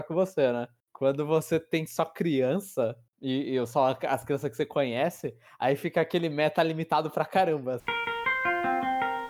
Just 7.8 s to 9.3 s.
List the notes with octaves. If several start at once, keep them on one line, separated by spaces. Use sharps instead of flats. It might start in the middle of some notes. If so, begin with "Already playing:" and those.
A#4
A#4
C5
F4
C4
C4
A#4